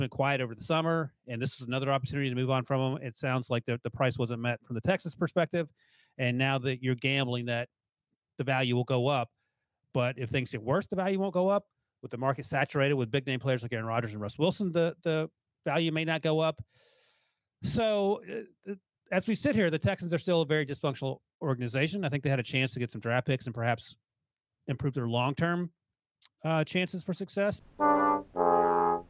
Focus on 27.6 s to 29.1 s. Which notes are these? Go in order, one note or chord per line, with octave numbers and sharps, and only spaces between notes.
G2 C#3 D4
F2 G#4